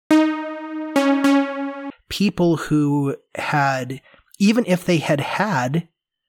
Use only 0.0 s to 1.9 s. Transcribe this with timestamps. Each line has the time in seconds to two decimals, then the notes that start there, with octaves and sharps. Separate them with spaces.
0.11 D#4
0.96 C#4
1.24 C#4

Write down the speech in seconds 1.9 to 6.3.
people who had, even if they had had